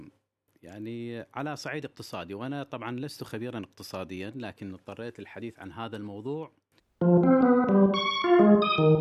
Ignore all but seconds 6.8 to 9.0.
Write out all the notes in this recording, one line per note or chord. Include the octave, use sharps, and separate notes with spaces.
F3
C4
B3
G3
C#6
F4
G#3
D#6
D#3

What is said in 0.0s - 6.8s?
يعني على صعيد اقتصادي وأنا طبعا لست خبيرا اقتصاديا لكن اضطريت للحديث عن هذا الموضوع